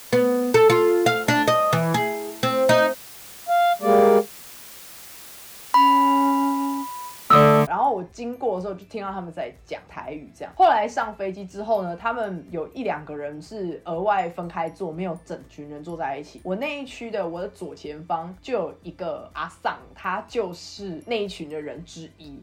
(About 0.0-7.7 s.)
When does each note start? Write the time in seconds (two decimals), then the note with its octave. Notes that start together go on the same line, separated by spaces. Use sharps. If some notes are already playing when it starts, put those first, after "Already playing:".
0.13 B3
0.54 A4
0.70 F4
1.06 F5
1.28 D4
1.48 D#5
1.73 E3
1.94 G#4
2.43 C4
2.69 D#4
3.49 F5
3.82 G3 G#3 A#3 D5
5.74 C#4 B5
7.30 D3 A3 D5 D#6 E6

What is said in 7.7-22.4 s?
然后我经过的时候，就听到他们在讲台语，这样。后来上飞机之后呢，他们有一两个人是额外分开坐，没有整群人坐在一起。我那一区的我的左前方就有一个阿桑，他就是那一群的人之一。